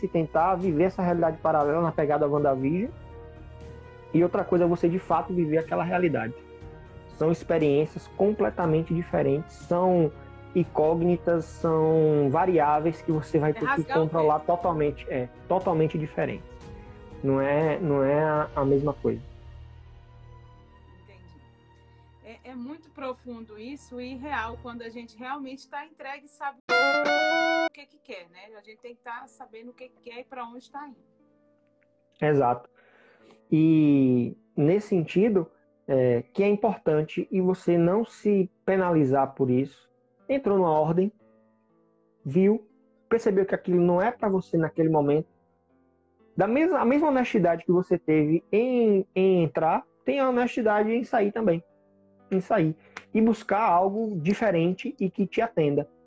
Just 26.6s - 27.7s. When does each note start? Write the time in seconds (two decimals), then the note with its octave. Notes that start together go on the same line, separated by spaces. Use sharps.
26.69 B3 F5
26.82 C#4
26.93 D4
27.05 D4 F#5
27.18 D#4
27.31 E4